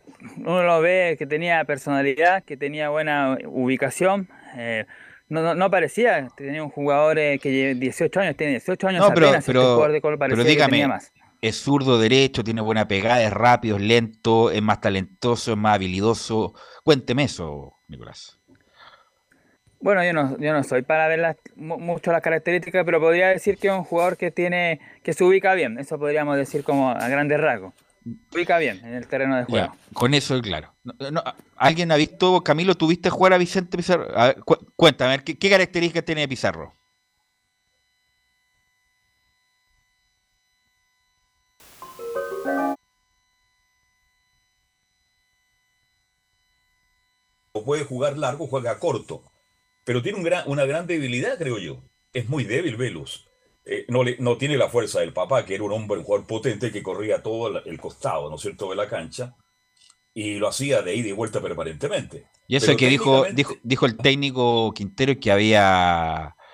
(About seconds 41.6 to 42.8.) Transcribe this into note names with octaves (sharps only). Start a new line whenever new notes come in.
C6
A#4
A4 C#5 C6
G4
C#4 B4 C#5 D#5 F5 D6
E4 D#5 G#5 D6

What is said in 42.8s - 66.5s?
puede jugar largo, juega corto. Pero tiene un gran, una gran debilidad, creo yo. Es muy débil Velus. Eh, no, le- no tiene la fuerza del papá, que era un hombre, un jugador potente que corría todo el, costado, ¿no es cierto?, de la cancha. Y lo hacía de ida y vuelta permanentemente. Y eso Pero que dijo, dijo, dijo el técnico Quintero que había